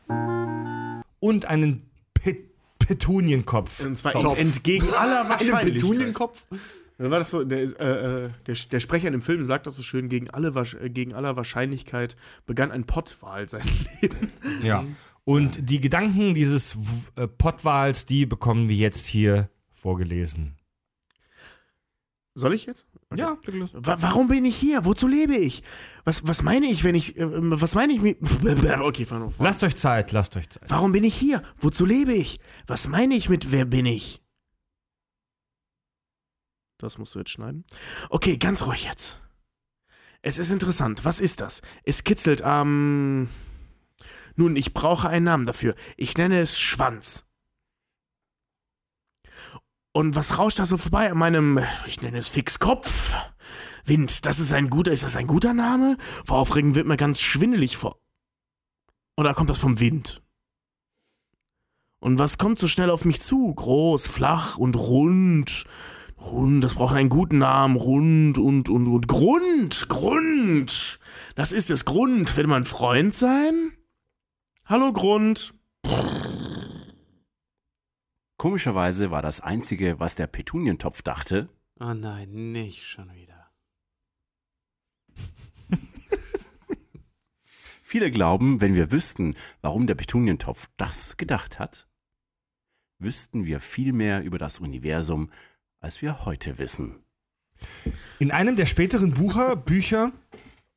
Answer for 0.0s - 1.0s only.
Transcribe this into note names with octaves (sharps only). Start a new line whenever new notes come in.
A#2 D#4
F4
D#4
D4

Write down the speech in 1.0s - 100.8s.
und einen Pe Petunienkopf. Und zwar ent- entgegen aller Wahrscheinlichkeit. Petunienkopf? Dann war das so, der, äh, äh, der, der Sprecher in dem Film sagt das so schön, gegen, alle, äh, gegen aller Wahrscheinlichkeit begann ein Pottwal sein Leben. Ja. Und die Gedanken dieses äh, Pottwals, die bekommen wir jetzt hier vorgelesen. Soll ich jetzt? Ja, Wa warum bin ich hier? Wozu lebe ich? Was, was meine ich, wenn ich, äh, was meine ich mit, okay, fahren wir vor. lasst euch Zeit, lasst euch Zeit. Warum bin ich hier? Wozu lebe ich? Was meine ich mit, wer bin ich? Das musst du jetzt schneiden. Okay, ganz ruhig jetzt. Es ist interessant. Was ist das? Es kitzelt am. Nun, ich brauche einen Namen dafür. Ich nenne es Schwanz. Und was rauscht da so vorbei an meinem, ich nenne es Fixkopf? Wind, das ist ein guter, ist das ein guter Name? Vor Aufregen wird mir ganz schwindelig vor. Oder kommt das vom Wind? Und was kommt so schnell auf mich zu? Groß, flach und rund. Rund, das braucht einen guten Namen. Rund und, und, und. Grund, Grund. Das ist es. Grund. Will man Freund sein? Hallo, Grund. Komischerweise war das Einzige, was der Petunientopf dachte, Oh nein, nicht schon wieder. viele glauben, wenn wir wüssten, warum der Petunientopf das gedacht hat, wüssten wir viel mehr über das Universum, als wir heute wissen. In einem der späteren Bucher, Bücher